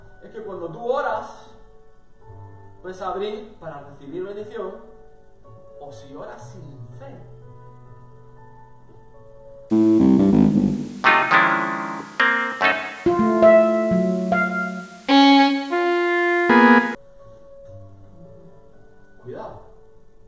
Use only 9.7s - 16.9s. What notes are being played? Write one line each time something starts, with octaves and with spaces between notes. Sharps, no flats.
A2
C2
G2
G#1
G1
C3 F#3 A3 D#4 F4
D#3 F3 G#3 C#4 D4 E4
A#3 C4
F#2 A3 C#4 D#4 A4
F4
A3
E5
F#3
F5
C#4
F4
A#3 B3 G#4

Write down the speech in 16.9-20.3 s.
Cuidado.